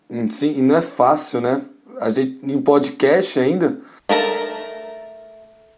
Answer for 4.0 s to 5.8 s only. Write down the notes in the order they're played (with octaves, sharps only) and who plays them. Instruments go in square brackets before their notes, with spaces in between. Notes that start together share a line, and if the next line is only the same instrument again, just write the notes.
[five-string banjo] A3 A#4 A5 A#5